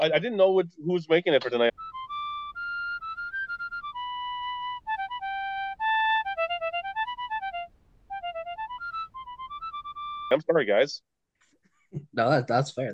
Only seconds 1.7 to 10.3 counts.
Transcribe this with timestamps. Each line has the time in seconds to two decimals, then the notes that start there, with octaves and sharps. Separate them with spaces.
1.78 E6
1.93 C6
2.09 D6
2.55 F6
3.01 E6
3.17 F6
3.32 G6
3.48 F6
3.59 F6
3.71 F6
3.83 D6
3.94 B5
4.87 A5
4.98 G5
5.10 B5
5.21 G5
5.79 A5
6.25 G5
6.37 E5
6.49 F5
6.60 E5
6.72 F5
6.83 G5
6.95 A5
7.06 B5
7.17 B5
7.30 A5
7.41 G5
7.53 F5
8.10 G5
8.22 F5
8.34 E5
8.45 F5
8.57 A5
8.69 B5
8.80 F6
8.92 E6
9.15 C6
9.26 B5
9.38 C6
9.50 D6
9.61 E6
9.73 D6
9.84 D6
9.95 D6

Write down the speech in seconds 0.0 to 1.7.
I, I didn't know what, who was making it for tonight.